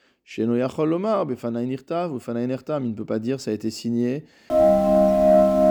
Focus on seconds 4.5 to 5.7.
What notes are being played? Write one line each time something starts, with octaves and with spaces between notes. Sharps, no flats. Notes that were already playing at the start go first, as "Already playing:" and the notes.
Already playing: C4 E4 D#5 F5
G3
C4 E4
G3 D#5 F5
C4 E4